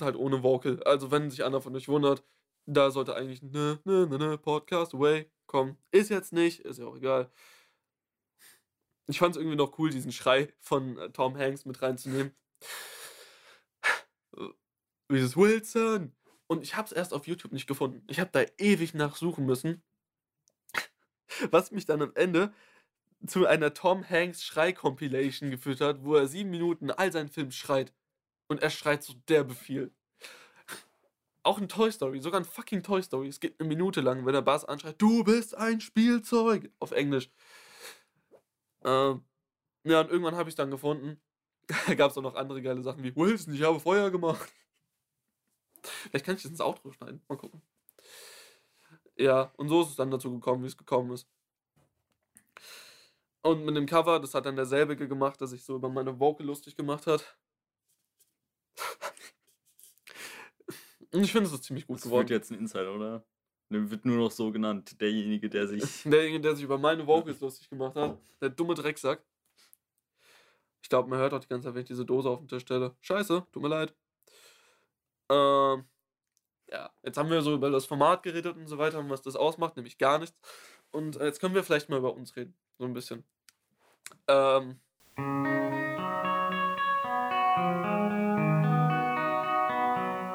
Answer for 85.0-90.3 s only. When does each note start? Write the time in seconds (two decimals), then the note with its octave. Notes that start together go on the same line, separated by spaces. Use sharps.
85.18 C#3
85.45 D#4
85.72 D#4
85.98 F#3
86.25 C#5
86.52 C#5
86.78 C#5
87.04 B3
87.31 F#4
87.57 F3
87.84 G#3
88.10 G#3
88.37 D#3
88.64 B3
88.90 F#4
89.17 D#4
89.43 F#4
89.69 B3
89.96 F#3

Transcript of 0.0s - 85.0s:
halt ohne Vocal. Also, wenn sich einer von euch wundert, da sollte eigentlich ne, ne, ne, ne, Podcast away kommen. Ist jetzt nicht, ist ja auch egal. Ich fand es irgendwie noch cool, diesen Schrei von äh, Tom Hanks mit reinzunehmen. Dieses Wilson. Und ich habe es erst auf YouTube nicht gefunden. Ich habe da ewig nachsuchen müssen. Was mich dann am Ende zu einer Tom Hanks Schrei-Compilation geführt hat, wo er sieben Minuten all seinen Film schreit. Und er schreit so derbe viel. Auch in Toy Story, sogar in fucking Toy Story. Es geht eine Minute lang, wenn der Bass anschreit, du bist ein Spielzeug. Auf Englisch. Ähm, ja, und irgendwann habe ich dann gefunden. Da gab es auch noch andere geile Sachen wie Wilson, ich habe Feuer gemacht. Vielleicht kann ich das ins Outro schneiden. Mal gucken. Ja, und so ist es dann dazu gekommen, wie es gekommen ist. Und mit dem Cover, das hat dann derselbe gemacht, der sich so über meine Vocal lustig gemacht hat. Und ich finde, es ist ziemlich gut Das geworden. wird jetzt ein Insider, oder? Der wird nur noch so genannt, derjenige, der sich. Derjenige, der sich über meine Vocals lustig gemacht hat. Der dumme Drecksack. Ich glaube, man hört auch die ganze Zeit, wenn ich diese Dose auf den Tisch stelle. Scheiße, tut mir leid. Ähm, ja, jetzt haben wir so über das Format geredet und so weiter und was das ausmacht, nämlich gar nichts. Und äh, jetzt können wir vielleicht mal über uns reden. So ein bisschen. Ähm,